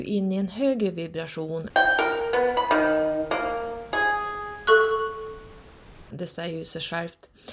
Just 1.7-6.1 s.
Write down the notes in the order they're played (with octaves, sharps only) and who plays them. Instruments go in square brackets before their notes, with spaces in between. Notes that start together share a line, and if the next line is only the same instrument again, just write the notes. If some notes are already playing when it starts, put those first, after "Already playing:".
[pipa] G5
A#4
B3
B5
D#3
A#3
G#4
[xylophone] A4 C#6 F#6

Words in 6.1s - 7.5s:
det säger ju sig självt.